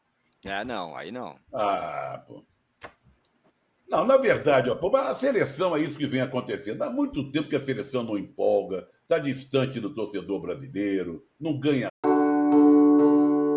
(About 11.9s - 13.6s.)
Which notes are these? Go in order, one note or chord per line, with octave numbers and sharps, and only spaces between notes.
D3 F#4
D3
D3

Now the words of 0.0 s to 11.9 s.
É, não, aí não. Ah, pô. Não, na verdade, ó, a seleção é isso que vem acontecendo. Há muito tempo que a seleção não empolga, está distante do torcedor brasileiro, não ganha